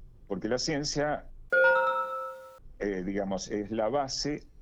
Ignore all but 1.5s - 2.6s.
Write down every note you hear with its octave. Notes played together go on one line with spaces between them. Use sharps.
C5
A#5
E6
E6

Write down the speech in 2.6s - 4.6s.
digamos, es la base